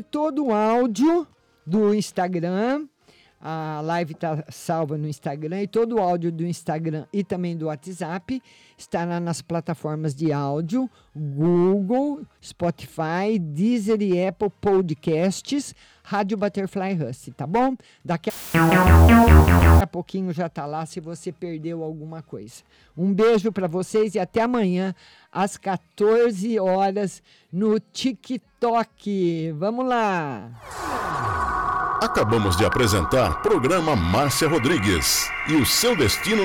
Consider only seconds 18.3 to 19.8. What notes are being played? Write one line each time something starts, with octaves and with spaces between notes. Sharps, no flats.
E3
F#3
E2
A#3
D#2
F2
E2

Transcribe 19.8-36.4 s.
a pouquinho já tá lá se você perdeu alguma coisa. Um beijo para vocês e até amanhã às 14 horas no TikTok. Vamos lá. Acabamos de apresentar programa Márcia Rodrigues e o seu destino